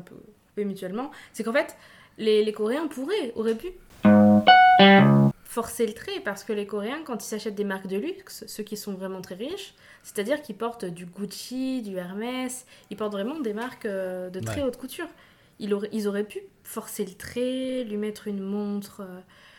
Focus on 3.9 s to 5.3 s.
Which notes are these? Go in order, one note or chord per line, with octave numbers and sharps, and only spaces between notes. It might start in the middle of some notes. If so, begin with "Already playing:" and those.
G#2
F#5
G3
C#2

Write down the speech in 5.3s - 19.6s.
forcer le trait parce que les Coréens, quand ils s'achètent des marques de luxe, ceux qui sont vraiment très riches, c'est-à-dire qu'ils portent du Gucci, du Hermès, ils portent vraiment des marques euh, de très Ouais. haute couture. Ils auraient, ils auraient pu forcer le trait, lui mettre une montre, euh,